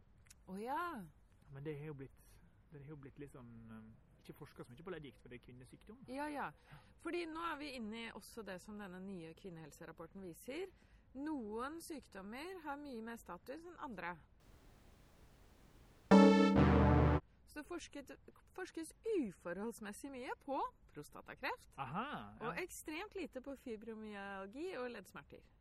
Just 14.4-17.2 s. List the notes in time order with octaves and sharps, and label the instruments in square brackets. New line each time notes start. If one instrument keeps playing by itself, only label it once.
[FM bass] G3 [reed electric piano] C#4 D#4 A#4 [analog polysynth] A4
[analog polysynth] D#2 B2 D3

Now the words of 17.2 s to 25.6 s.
Så det forsket, forskes uforholdsmessig mye på prostatakreft. Aha! Og ekstremt lite på fibromyalgi og leddsmerter.